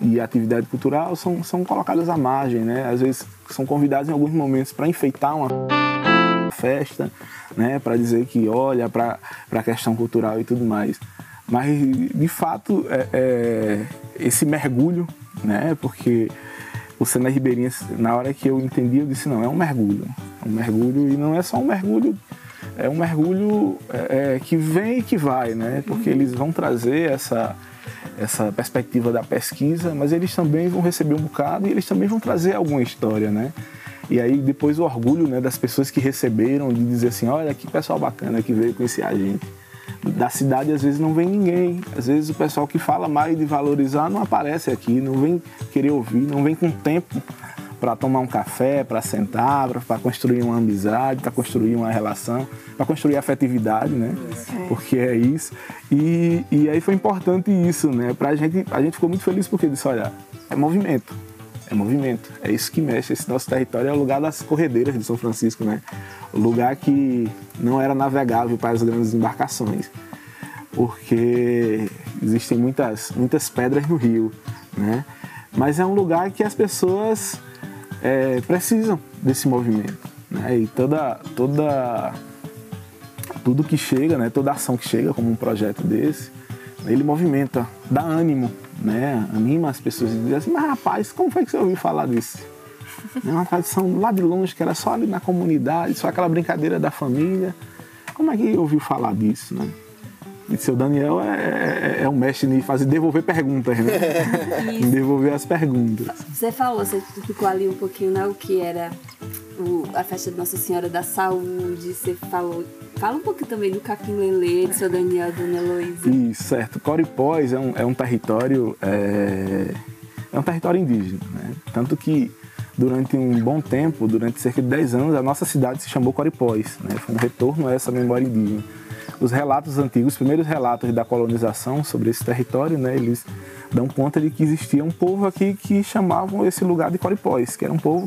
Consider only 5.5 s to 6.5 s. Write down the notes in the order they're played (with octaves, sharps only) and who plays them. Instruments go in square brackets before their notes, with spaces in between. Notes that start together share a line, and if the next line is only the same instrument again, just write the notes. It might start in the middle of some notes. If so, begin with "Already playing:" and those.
Already playing: [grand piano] C3 G3 C4
[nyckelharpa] D4
[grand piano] F3 A3 C4 F4 [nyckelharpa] E4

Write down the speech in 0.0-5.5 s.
e atividade cultural são, são colocadas à margem, né, às vezes são convidados em alguns momentos para enfeitar uma